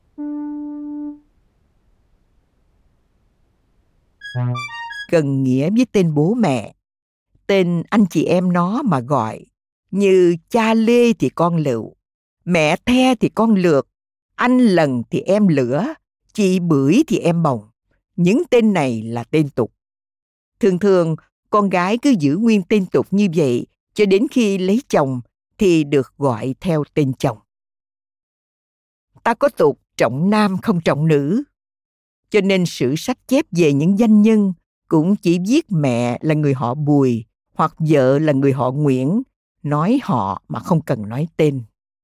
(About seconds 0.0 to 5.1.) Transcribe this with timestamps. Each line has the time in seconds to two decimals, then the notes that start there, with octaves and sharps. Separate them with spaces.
0.18 D4
4.21 G#6
4.34 B2
4.54 D6
4.68 A#5
4.90 G#6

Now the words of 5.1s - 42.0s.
gần nghĩa với tên bố mẹ. Tên anh chị em nó mà gọi như cha lê thì con lựu mẹ the thì con lược anh lần thì em lửa chị bưởi thì em bồng những tên này là tên tục thường thường con gái cứ giữ nguyên tên tục như vậy cho đến khi lấy chồng thì được gọi theo tên chồng. Ta có tục trọng nam không trọng nữ. Cho nên sử sách chép về những danh nhân cũng chỉ viết mẹ là người họ Bùi hoặc vợ là người họ Nguyễn, nói họ mà không cần nói tên.